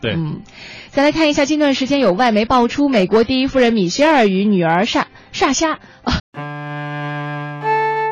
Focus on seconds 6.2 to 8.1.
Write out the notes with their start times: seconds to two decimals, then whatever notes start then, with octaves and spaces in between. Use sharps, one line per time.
6.35 D3
7.63 A4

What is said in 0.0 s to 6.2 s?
对嗯，再来看一下，近段时间有外媒爆出，美国第一夫人米歇尔与女儿莎莎夏、